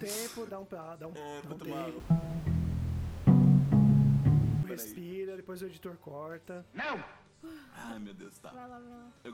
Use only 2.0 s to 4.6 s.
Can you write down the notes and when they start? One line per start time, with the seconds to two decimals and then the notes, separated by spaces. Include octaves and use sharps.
2.10 E3
2.46 E1
3.27 C#3 F#3 A3 B3
3.71 D#1 A1 C#3 G#3
4.25 D#2 A2 D3